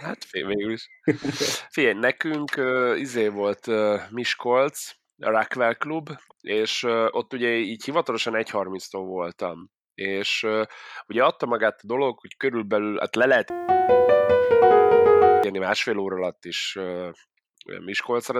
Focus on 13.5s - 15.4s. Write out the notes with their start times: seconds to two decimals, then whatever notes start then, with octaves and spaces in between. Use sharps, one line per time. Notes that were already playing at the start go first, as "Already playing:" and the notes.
Already playing: F4
13.69 F#4
13.89 B4
14.09 D5
14.29 B4
14.51 A#4
14.62 F#4
14.71 G#4
14.91 A#4
15.06 G#4
15.22 F#4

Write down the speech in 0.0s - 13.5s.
hát végül is. Figyelj, nekünk uh, izé volt uh, Miskolc, a Rockwell Club, és ott ugye így hivatalosan 1.30-tól voltam. És ugye adta magát a dolog, hogy körülbelül, hát le lehet